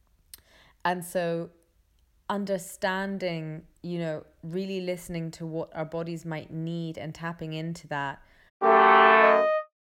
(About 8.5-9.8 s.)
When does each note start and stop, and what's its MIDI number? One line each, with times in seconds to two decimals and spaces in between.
8.62 9.39 42
8.62 9.39 57
8.62 9.14 67
9.22 9.58 75